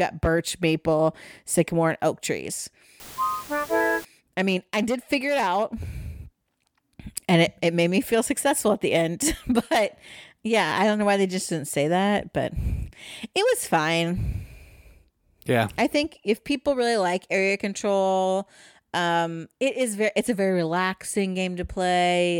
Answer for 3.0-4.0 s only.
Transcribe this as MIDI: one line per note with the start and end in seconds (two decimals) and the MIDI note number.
3.19 3.37 84
3.19 3.37 87
3.49 3.62 62
3.69 3.95 64
3.69 3.95 69
3.69 3.95 71
3.69 3.95 76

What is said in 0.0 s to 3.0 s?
got birch, maple, sycamore, and oak trees?